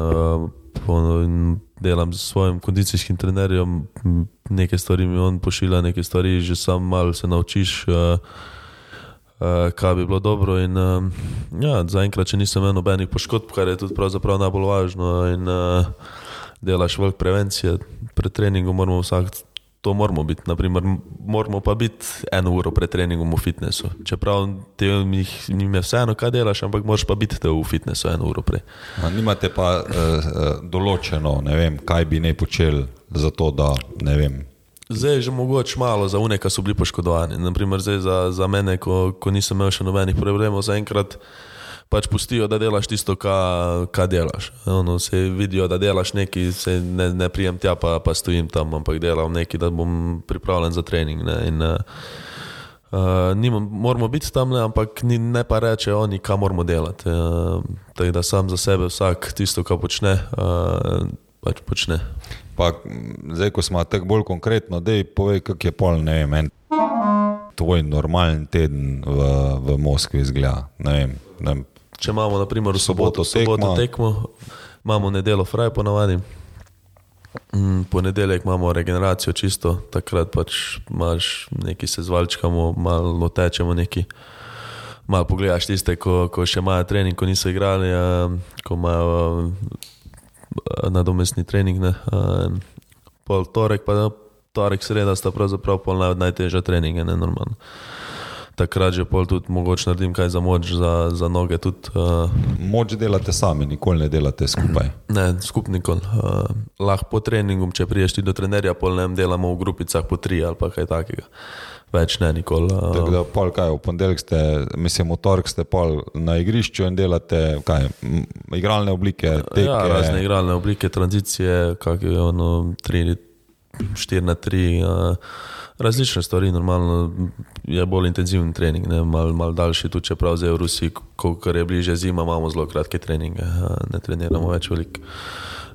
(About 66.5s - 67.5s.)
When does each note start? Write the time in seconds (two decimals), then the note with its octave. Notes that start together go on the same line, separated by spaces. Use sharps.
66.72 D#4
66.79 A3
66.86 C#4
66.93 A#3
67.00 G#3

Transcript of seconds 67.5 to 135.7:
tvoj normalen teden v, v Moskvi izgleda. Ne vem, ne vem, Če imamo, na primer, v soboto, soboto tekmo, imamo nedeljo fraj ponavadi. Mm, ponedeljek imamo regeneracijo čisto, takrat pač imaš nekaj se zvalčkamo, malo tečemo neki. Malo pogledaš tiste, ko, ko še imajo trening, ko niso igrali, a, ko imajo nadomestni trening. Ne, a, pol torek, pa torek, sreda sta pravzaprav pol najtežja treninga, ne normalno takrat že pol tudi mogoče naredim kaj za moč, za, za noge. Tudi, uh, moč delate sami, nikoli ne delate skupaj. Ne, skupaj nikoli. Uh, lahko po treningu, če priješ do trenerja, pol ne delamo v grupicah po tri ali kaj takega. Več ne, nikoli. Uh, Tako da, pol kaj, v ponedeljek ste, mislim, v torek ste pol na igrišču in delate kaj, igralne oblike. Teke. Ja, razne igralne oblike, tranzicije, kakšne ono, tri, štiri na tri. Uh, Različne stvari, normalno je bolj intenziven trening, malo mal daljši, tudi če pravi v Rusiji, ko je bliže zima, imamo zelo kratke treninge, ne treniramo več veliko.